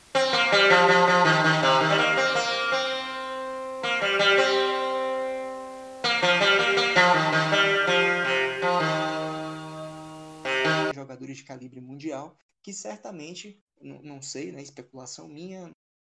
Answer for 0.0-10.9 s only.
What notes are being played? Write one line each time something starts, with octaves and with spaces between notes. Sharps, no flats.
C4
A#3
G3
F3
F3
F3
D#3
D#3
C3
D#3
G3
A#3
C4
A#3
C4
A#3
G3
G3
C4
A#3
F3
G3
A#3
A#3
F3
D#3
D#3
G3
F3
C3
F3
D#3
C3
D#3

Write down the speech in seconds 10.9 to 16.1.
jogadores de calibre mundial, que certamente, não sei, né? especulação minha,